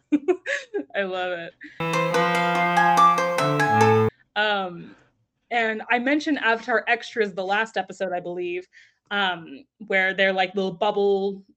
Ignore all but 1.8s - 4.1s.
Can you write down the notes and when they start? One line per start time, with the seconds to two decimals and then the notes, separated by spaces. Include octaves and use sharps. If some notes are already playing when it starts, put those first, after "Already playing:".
Already playing: E3
1.93 C5
2.13 F3 B4
2.35 F5
2.55 F4
2.77 G#5
2.97 D6
3.18 C5
3.38 D3 E5
3.60 G#5
3.70 A2
3.81 A4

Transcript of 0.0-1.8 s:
I love it.